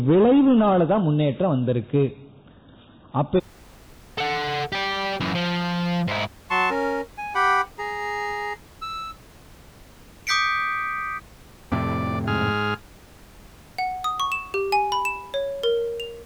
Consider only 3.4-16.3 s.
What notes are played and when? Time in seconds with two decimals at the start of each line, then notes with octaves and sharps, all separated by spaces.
4.18 A4 F#5
4.72 G4 D5
5.20 F#2 E3
5.35 F3
6.07 G#2 E4
6.50 F#3 A5 C6 C#6
6.70 C#4 A#4
7.18 G#5
7.35 G4 F#5 G5 B5
7.78 G#4 A#5
8.82 E6
10.27 D6 D#6 G6 B6 C#7 D7
11.72 F2 A2 C3 D5
12.27 G#2 G#4 F6
13.78 F#5
14.04 D#6
14.20 C#6
14.32 E7
14.54 G4
14.72 G#5
14.92 B5
15.05 E7
15.34 C#5
15.63 A#4
16.00 F7